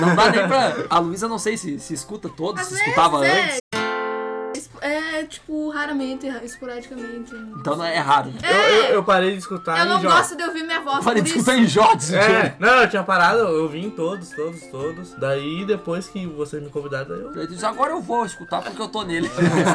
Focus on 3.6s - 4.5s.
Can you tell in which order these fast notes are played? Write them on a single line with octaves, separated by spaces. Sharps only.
A3 F4 C4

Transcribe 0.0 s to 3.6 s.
Não dá nem pra. A Luísa não sei se, se escuta todos, Às se vezes, escutava é, antes.